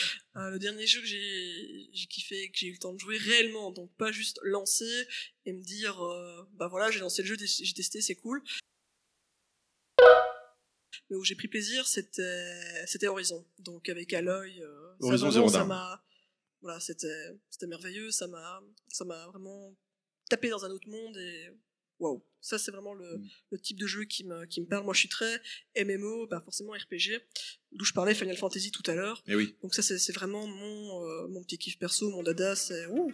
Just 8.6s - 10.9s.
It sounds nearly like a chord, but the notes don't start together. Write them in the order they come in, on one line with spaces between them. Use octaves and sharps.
B4 F#5 D#5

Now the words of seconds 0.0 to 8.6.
Euh, le dernier jeu que j'ai j'ai kiffé, que j'ai eu le temps de jouer réellement, donc pas juste lancer et me dire euh, bah voilà j'ai lancé le jeu, j'ai testé, c'est cool,